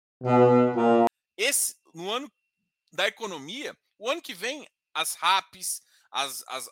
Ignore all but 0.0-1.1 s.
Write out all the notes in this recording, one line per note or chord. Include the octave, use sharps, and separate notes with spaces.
B2
A#2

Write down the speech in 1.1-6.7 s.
esse, no ano da economia, o ano que vem as RAPs, as, as,